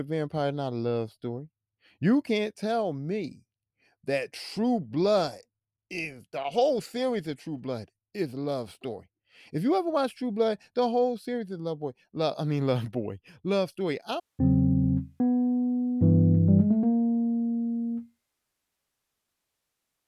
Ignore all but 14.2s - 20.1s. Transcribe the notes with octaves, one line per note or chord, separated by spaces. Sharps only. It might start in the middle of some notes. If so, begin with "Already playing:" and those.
E2 C#3 F#3 C4
B3
G2 E3
G3
G#3
A3
A#3